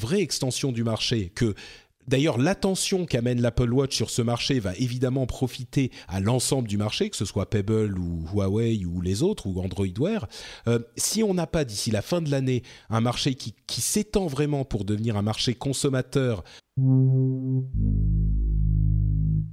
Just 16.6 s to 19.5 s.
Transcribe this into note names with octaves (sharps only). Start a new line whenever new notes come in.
C3
G#1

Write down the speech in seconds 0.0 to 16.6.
vraie extension du marché, que D'ailleurs, l'attention qu'amène l'Apple Watch sur ce marché va évidemment profiter à l'ensemble du marché, que ce soit Pebble ou Huawei ou les autres, ou Android Wear. Euh, si on n'a pas d'ici la fin de l'année un marché qui, s'étend vraiment pour devenir un marché consommateur